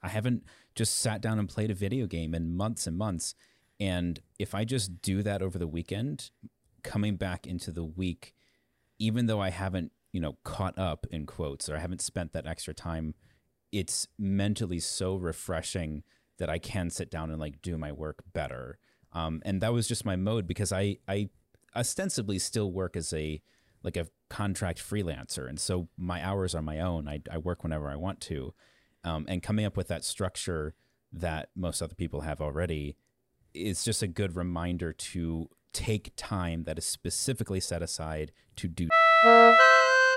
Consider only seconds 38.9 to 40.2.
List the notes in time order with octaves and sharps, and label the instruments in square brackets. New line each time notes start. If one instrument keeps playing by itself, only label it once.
[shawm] E5
[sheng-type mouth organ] A#3
C5 F#6 G6